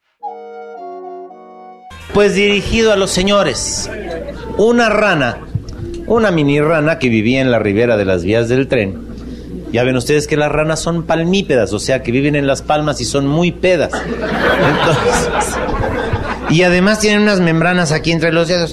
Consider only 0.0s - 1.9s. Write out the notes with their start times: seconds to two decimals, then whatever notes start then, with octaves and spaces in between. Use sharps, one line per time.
0.22 G#3 D#4 A#4 F#5 G#5
0.75 F#3 C#4 F#4 B4 F5
1.02 F#5
1.06 F5
1.28 F#3 A#3 D#4 F#4 B4 F#5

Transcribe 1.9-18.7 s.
Pues dirigido a los señores. Una rana, una mini rana que vivía en la ribera de las vías del tren. Ya ven ustedes que las ranas son palmípedas, o sea que viven en las palmas y son muy pedas. Entonces, y además tienen unas membranas aquí entre los dedos.